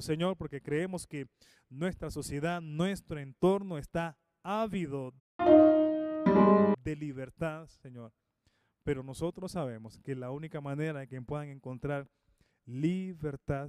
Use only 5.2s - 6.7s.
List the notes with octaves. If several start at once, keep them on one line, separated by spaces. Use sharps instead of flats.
F4
D#4
G3
G#3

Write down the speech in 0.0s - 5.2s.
Señor, porque creemos que nuestra sociedad, nuestro entorno está ávido